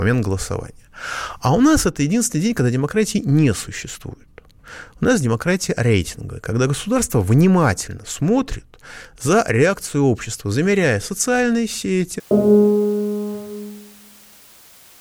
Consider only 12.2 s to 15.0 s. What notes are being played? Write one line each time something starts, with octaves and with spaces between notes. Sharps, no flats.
G#3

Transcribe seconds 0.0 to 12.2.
момент голосования. А у нас это единственный день, когда демократии не существует. У нас демократия рейтинга, когда государство внимательно смотрит за реакцией общества, замеряя социальные сети,